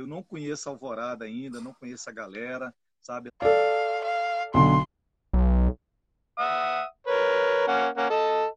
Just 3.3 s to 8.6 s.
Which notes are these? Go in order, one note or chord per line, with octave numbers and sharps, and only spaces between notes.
A4 D5 F5
F5
B1 D3 C6
B1
E5 F#5 D#6
A#4 B4 C#5
A#3 C#4 F#5
A#3 C#4 F#5
A4 D#5 A5